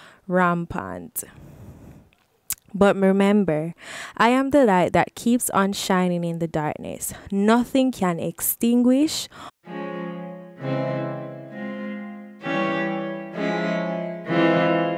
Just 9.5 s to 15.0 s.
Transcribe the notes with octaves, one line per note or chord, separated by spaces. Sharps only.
F3 G#3 C#4
C#3 E3 G#3 C4 E4
G#3 C4 F4
E3 G3 C#4 G4 C#5
F3 G#3 C#4 E4
E3 G#3 C4 F4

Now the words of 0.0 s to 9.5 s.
rampant. But remember, I am the light that keeps on shining in the darkness. Nothing can extinguish